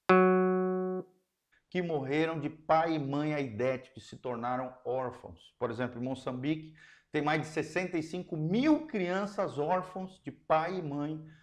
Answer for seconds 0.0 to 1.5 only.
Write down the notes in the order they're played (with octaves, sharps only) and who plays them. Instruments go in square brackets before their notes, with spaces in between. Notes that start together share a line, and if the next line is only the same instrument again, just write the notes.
[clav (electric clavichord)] F#3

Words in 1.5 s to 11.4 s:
que morreram de pai e mãe aidéticos, que se tornaram órfãos. Por exemplo, em Moçambique, tem mais de 65 mil crianças órfãos de pai e mãe